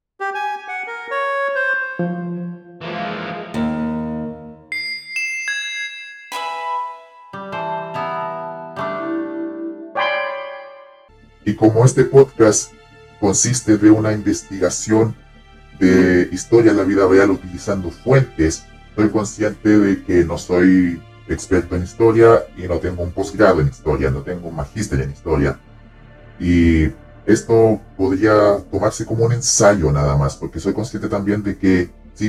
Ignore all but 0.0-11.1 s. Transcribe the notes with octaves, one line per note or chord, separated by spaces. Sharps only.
G4
G#5
F#5
A#4
C#5
C5
F3
E3 F3 G#3 A#3
D#2
C7
E7
G#6
B4 E5 G#5 B5
G3
E3 C5 A5
B3 E4 A#5
G3 A3 D4
E4
C#5 D5 G5 G#5 B5 C6